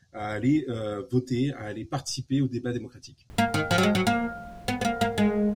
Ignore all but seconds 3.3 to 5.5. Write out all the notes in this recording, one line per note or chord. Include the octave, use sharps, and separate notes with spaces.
A#3
D#3
F3
F#3
G#3
F#3
A#3
B3
B3
A#3
A#3
G#3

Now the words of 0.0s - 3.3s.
à aller euh, voter, à aller participer au débat démocratique.